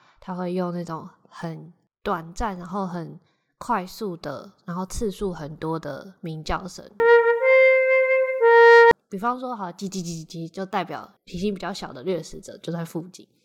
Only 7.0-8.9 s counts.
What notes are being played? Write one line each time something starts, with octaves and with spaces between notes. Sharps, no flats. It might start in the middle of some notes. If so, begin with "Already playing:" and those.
Already playing: A#4
C5
A#4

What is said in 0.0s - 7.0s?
他会用那种很短暂，然后很快速的，然后次数很多的鸣叫声。